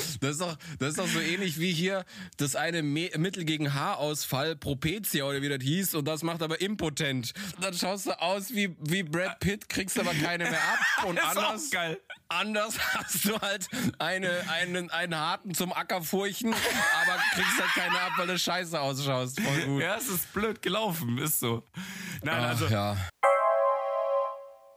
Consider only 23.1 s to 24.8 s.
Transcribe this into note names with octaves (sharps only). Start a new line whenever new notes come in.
C#5 D#5 E5 G5 G#5 C6